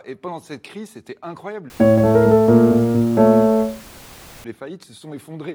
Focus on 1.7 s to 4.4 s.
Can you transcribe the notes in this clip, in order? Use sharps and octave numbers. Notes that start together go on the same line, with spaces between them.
A2 C#5
C#5
A3
A#4
A3
A4
A#2 A#4
A#2
A#2
A3 C#5